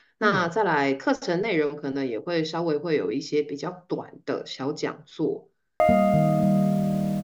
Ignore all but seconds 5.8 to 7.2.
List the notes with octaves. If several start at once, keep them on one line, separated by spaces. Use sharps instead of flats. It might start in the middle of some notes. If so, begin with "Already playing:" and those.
Already playing: D#5 F5
G3 A#3
D#3
G3 A#3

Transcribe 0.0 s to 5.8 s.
那嗯，再来课程内容可能也会稍微会有一些比较短的小讲座。